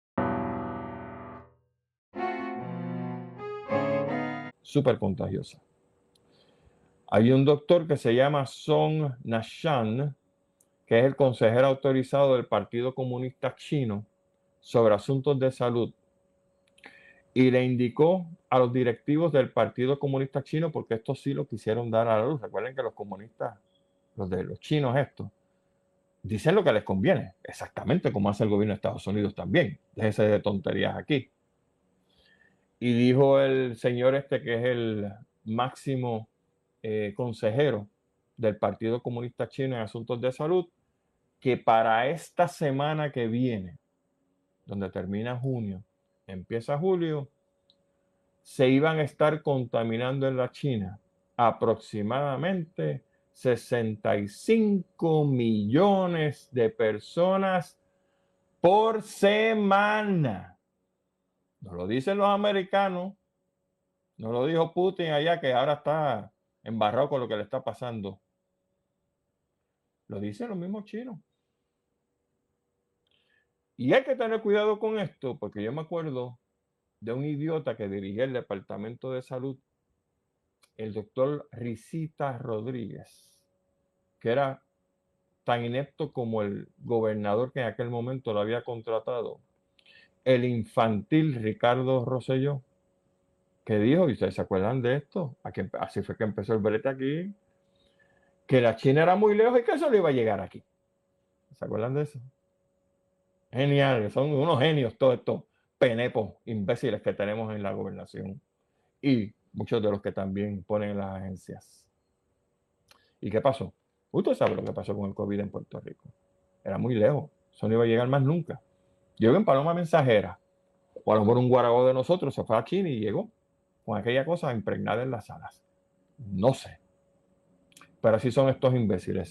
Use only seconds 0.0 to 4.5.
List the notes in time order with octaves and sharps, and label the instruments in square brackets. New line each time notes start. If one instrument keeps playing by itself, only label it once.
[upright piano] E2 G2 B2 F#3
[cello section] A3 C4 F4 F#4
B2 F3
G#4
A2 D3 C#4 G#4 C5 C#5
B3 D#4 F5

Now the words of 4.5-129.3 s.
súper contagiosa. Hay un doctor que se llama Song Nashan, que es el consejero autorizado del Partido Comunista Chino sobre asuntos de salud, y le indicó a los directivos del Partido Comunista Chino, porque esto sí lo quisieron dar a la luz. Recuerden que los comunistas, los de los chinos estos, dicen lo que les conviene, exactamente como hace el gobierno de Estados Unidos también. Déjense de tonterías aquí. Y dijo el señor este que es el máximo eh, consejero del Partido Comunista Chino en Asuntos de Salud, que para esta semana que viene, donde termina junio, empieza julio, se iban a estar contaminando en la China aproximadamente 65 millones de personas por semana. No lo dicen los americanos. No lo dijo Putin allá que ahora está embarrado con lo que le está pasando. Lo dicen los mismos chinos. Y hay que tener cuidado con esto, porque yo me acuerdo de un idiota que dirigía el Departamento de Salud, el doctor Risita Rodríguez, que era tan inepto como el gobernador que en aquel momento lo había contratado el infantil Ricardo Rosselló, que dijo, y ustedes se acuerdan de esto, así fue que empezó el brete aquí, que la China era muy lejos y que eso le iba a llegar aquí. ¿Se acuerdan de eso? Genial, son unos genios todos estos penepos imbéciles que tenemos en la gobernación y muchos de los que también ponen en las agencias. ¿Y qué pasó? Usted sabe lo que pasó con el COVID en Puerto Rico. Era muy lejos, eso no iba a llegar más nunca. Llegó en Paloma Mensajera, o a lo mejor un guarago de nosotros se fue a China y llegó con aquella cosa impregnada en las alas. No sé. Pero así son estos imbéciles.